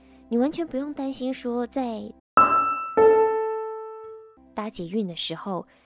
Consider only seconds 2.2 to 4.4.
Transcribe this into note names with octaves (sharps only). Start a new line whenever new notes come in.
E6
A4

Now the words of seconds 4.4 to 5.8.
搭捷运的时候